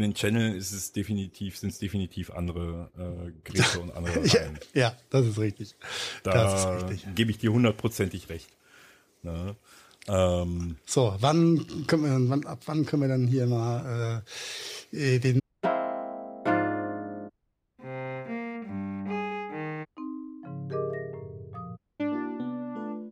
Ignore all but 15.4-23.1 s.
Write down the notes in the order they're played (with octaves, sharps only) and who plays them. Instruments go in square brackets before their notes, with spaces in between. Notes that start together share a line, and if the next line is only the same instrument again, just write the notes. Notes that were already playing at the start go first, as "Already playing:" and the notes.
[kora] G#3 A#3 C4 E4
G#2 F3 D4 F4
[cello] C3
A#3
G2
G#4
D#3
[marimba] C4 D#4
G#2 C#3 F3
G4 G#4 A#4 D#5 D6
E5 A#6
F#2 A2
A#2 F3 D#6
[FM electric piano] G#2 [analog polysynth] D4
[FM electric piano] A#3 E4 F#4
C3 B3
A3 F4 B4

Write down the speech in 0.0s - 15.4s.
den Channel ist es definitiv, sind es definitiv andere äh, Geräte und andere Ja, ja, das ist richtig. das Da ist richtig. gebe ich dir hundertprozentig recht. Ne? Ähm, So, wann können wir, wann, ab wann können wir dann hier mal äh, äh, den